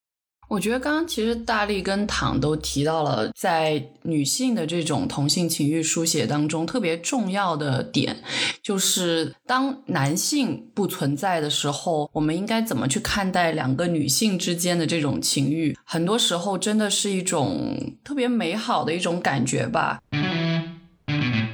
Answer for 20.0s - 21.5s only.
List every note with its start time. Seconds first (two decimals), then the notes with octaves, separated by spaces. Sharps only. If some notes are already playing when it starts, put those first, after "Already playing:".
20.13 D3
20.23 F#3
20.31 E3
21.09 D3
21.21 B2
21.33 A2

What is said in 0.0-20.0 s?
我觉得刚刚其实大力跟唐都提到了，在女性的这种同性情欲书写当中，特别重要的点，就是当男性不存在的时候，我们应该怎么去看待两个女性之间的这种情欲？很多时候真的是一种特别美好的一种感觉吧。